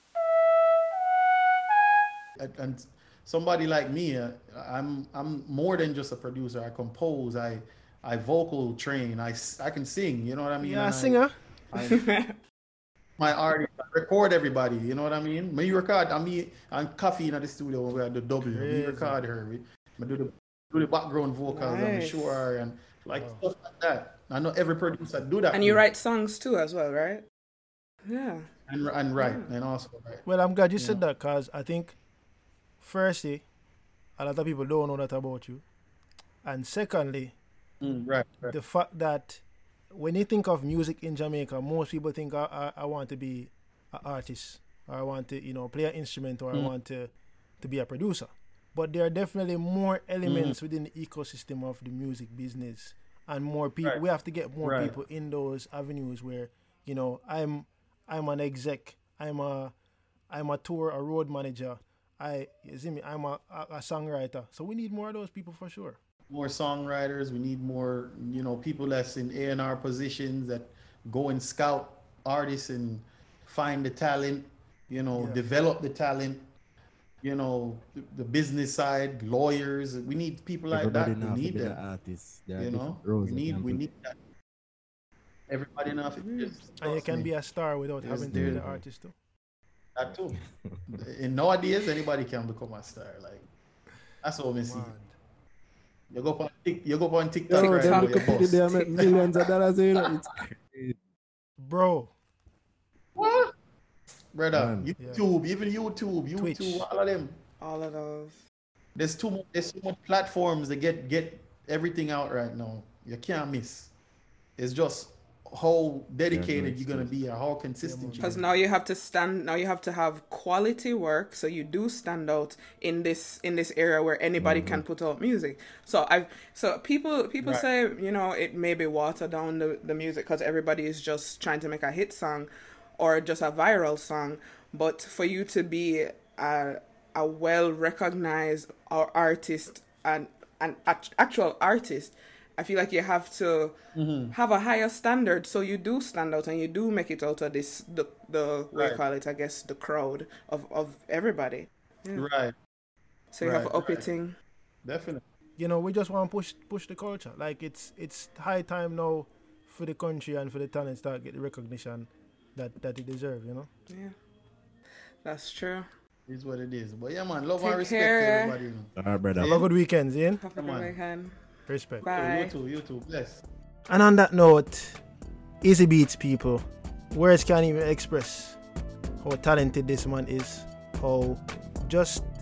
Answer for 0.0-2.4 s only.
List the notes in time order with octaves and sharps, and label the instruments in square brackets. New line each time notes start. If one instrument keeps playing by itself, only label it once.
[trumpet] E5
F#5
G#5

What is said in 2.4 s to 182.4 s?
and somebody like me. uh, I'm I'm more than just a producer. I compose. I I vocal train. I I can sing. You know what I mean? Yeah, And I- singer. I, my artist I record everybody. You know what I mean? Me record. I mean, I'm Koffee in the studio when we had the W. Me record her. We, me do the do the background vocals and Nice. show her and like Wow. stuff like that. I know every producer do that. And you me. write songs too, as well, right? Yeah. and and write and also write. Well, I'm glad you Yeah. said that because I think, firstly, a lot of people don't know that about you, and secondly, Mm, right, right. the fact that when you think of music in Jamaica, most people think I, I, I want to be an artist, or I want to, you know, play an instrument, or I Mm. want to, to be a producer. But there are definitely more elements within the ecosystem of the music business, and more people. Right. We have to get more Right. people in those avenues where, you know, I'm I'm an exec, I'm a I'm a tour, a road manager. I you see me, I'm a, a, a songwriter. So we need more of those people for sure. more songwriters. We need more, you know, people that's in A and R positions that go and scout artists and find the talent. You know, Yeah. develop the talent. You know, the, the business side, lawyers. We need people like Everybody that. now We have to need be that. artist. There are You know, different roles we that need we need that. Everybody now, And you can me, be a star without There's- having to be the artist too. That too. In nowadays, anybody can become a star. Like that's what we see. You go on Tik, you go on TikTok Yo, right them now, look you at it, they make millions of dollars. You know, it's. Bro, What? Brother, Man. Yeah. YouTube, even YouTube, YouTube, Twitch. all of them. All of those. There's too much. There's too much platforms to get get everything out right now. You can't miss. It's just how dedicated no you're gonna be and how consistent man. you Because now you have to stand. Now you have to have quality work, so you do stand out in this in this area where anybody can mm-hmm. put out music. So I so people people Right. say you know it may be watered down the the music because everybody is just trying to make a hit song or just a viral song. But for you to be a a well recognized artist and an actual artist. I feel like you have to mm-hmm. have a higher standard so you do stand out and you do make it out of this the the what you call it I guess the crowd of of everybody. Right, So you have Right, to up right. definitely. you know, we just want to push push the culture. Like it's it's high time now for the country and for the talents to get the recognition that that they deserve. You know. Yeah, that's true. It's what it is. But yeah, man, love Take and respect care. to everybody. You know. All right, brother. Have a good weekend, Ian. Have a Come good on. weekend. Respect. So you Bye. too, you too. Bless. And on that note, IzyBeats people, words can't even express how talented this man is, how just